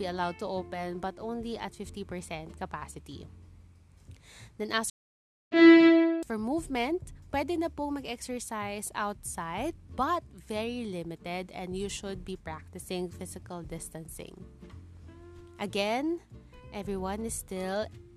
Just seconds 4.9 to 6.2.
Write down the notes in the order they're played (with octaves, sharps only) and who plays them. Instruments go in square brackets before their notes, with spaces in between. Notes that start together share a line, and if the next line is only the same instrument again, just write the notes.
[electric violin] E4